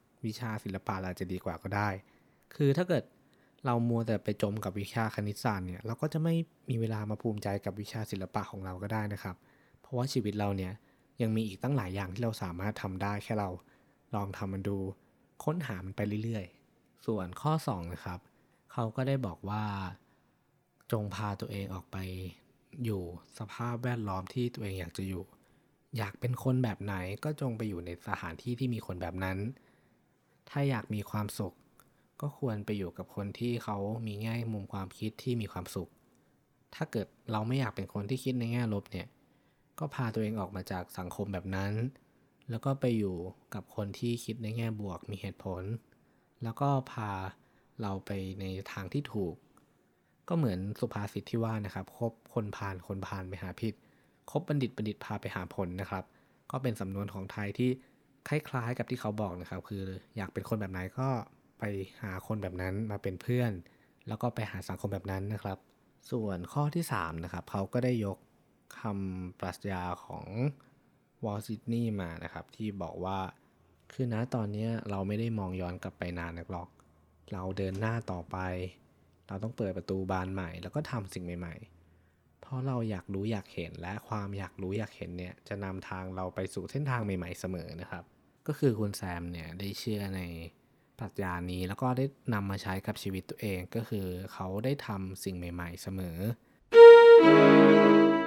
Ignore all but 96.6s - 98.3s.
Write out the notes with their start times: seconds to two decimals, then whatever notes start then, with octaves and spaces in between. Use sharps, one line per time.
96.74 A#4
97.22 D#3 G#3 C#4 E4
97.69 E4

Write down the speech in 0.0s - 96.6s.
วิชาศิลปะอาจจะดีกว่าก็ได้คือถ้าเกิดเรามัวแต่ไปจมกับวิชาคณิตศาสตร์เนี่ยเราก็จะไม่มีเวลามาภูมิใจกับวิชาศิลปะของเราก็ได้นะครับเพราะว่าชีวิตเราเนี่ยยังมีอีกตั้งหลายอย่างที่เราสามารถทำได้แค่เราลองทำมันดู ค้นหามันไปเรื่อยๆ ส่วนข้อ 2 นะครับ เขาก็ได้บอกว่าจงพาตัวเองออกไปอยู่สภาพแวดล้อมที่ตัวเองอยากจะอยู่อยากเป็นคนแบบไหนก็จงไปอยู่ในสถานที่ที่มีคนแบบนั้นถ้าอยากมีความสุขก็ควรไปอยู่กับคนที่เขามีแง่มุมความคิดที่มีความสุขถ้าเกิดเราไม่อยากเป็นคนที่คิดในแง่ลบเนี่ยก็พาตัวเองออกมาจากสังคมแบบนั้นแล้วก็ไปอยู่กับคนที่คิดในแง่บวกมีเหตุผลแล้วก็พาเราไปในทางที่ถูกก็เหมือนสุภาษิตที่ว่านะครับ คบคนพาลคนพาลไปหาผิดคบบัณฑิตบัณฑิตพาไปหาผลนะครับก็เป็นสำนวนของไทยที่คล้ายๆกับที่เขาบอกนะครับ คืออยากเป็นคนแบบไหนก็ไปหาคนแบบนั้นมาเป็นเพื่อนแล้วก็ไปหาสังคมแบบนั้นนะครับ ส่วนข้อที่3นะครับเขาก็ได้ยก คำปรัชญาของวอลซิดนีย์มานะครับ ที่บอกว่าคือณตอนนี้เราไม่ได้มองย้อนกลับไปนานนักหรอกเราเดินหน้าต่อไปเราต้องเปิดประตูบานใหม่ แล้วก็ทำสิ่งใหม่ ๆราะเราอยากรู้อยากเห็นและความอยากรู้อยากเห็นเนี่ยจะนำทางเราไปสู่เส้นทางใหม่ๆเสมอนะครับก็คือคุณแซมเนี่ยได้เชื่อในปรัชญานี้แล้วก็ได้นำมาใช้กับชีวิตตัวเองก็คือเขาได้ทำสิ่งใหม่ ๆ เสมอ